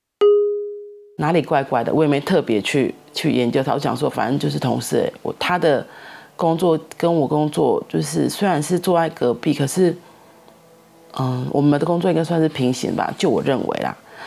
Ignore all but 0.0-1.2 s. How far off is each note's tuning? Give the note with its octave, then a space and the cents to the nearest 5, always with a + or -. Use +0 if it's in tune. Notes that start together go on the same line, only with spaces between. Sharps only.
G#4 -15